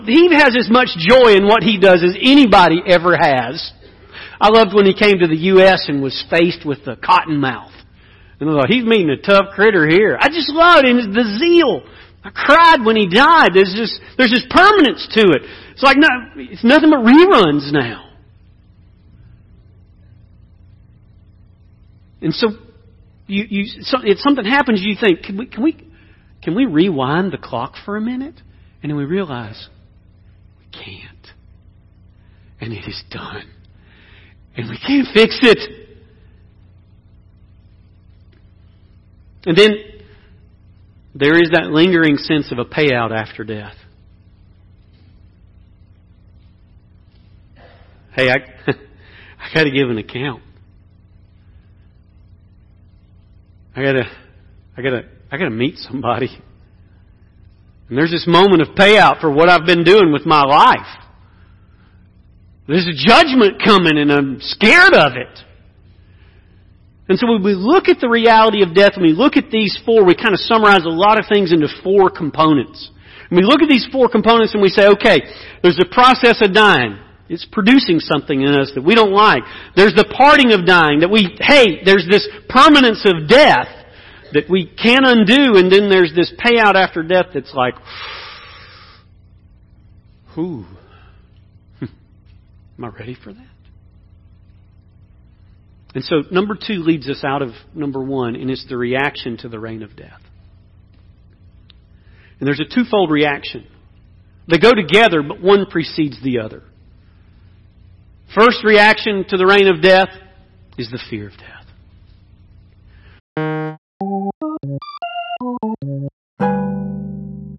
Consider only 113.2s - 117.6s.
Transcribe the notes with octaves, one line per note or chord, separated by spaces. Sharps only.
D#3
G3
D#4
C#3
D6
F5
B3
A3
C#3
D2 G3 B4 C5 G#5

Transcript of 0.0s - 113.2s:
he has as much joy in what he does as anybody ever has. I loved when he came to the U.S. and was faced with the cottonmouth. And I he's meeting a tough critter here. I just loved him, the zeal. I cried when he died. There's just, there's just permanence to it. It's like, no, it's nothing but reruns now. And so, you, you, so, if something happens, you think, can we, can we, can we rewind the clock for a minute? And then we realize, we can't. And it is done. And we can't fix it. And then there is that lingering sense of a payout after death. Hey, I, I got to give an account. I got to, I got to, I got to meet somebody. And there's this moment of payout for what I've been doing with my life. There's a judgment coming and I'm scared of it. And so when we look at the reality of death, when we look at these four, we kind of summarize a lot of things into four components. When we look at these four components and we say, okay, there's the process of dying. It's producing something in us that we don't like. There's the parting of dying that we hate. There's this permanence of death that we can't undo. And then there's this payout after death that's like, whew. Am I ready for that? And so number two leads us out of number one, and it's the reaction to the reign of death. And there's a twofold reaction. They go together, but one precedes the other. First reaction to the reign of death is the fear of death.